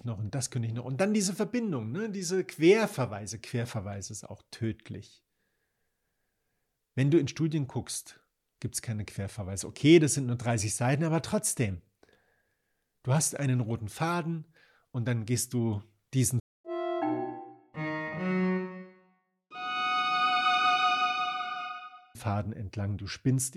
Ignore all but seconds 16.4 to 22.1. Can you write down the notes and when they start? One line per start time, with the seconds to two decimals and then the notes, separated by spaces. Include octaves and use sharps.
16.67 F4 E5
17.02 B2 D#4 G5
17.75 D#3
18.17 F#3
19.57 F#5 D#6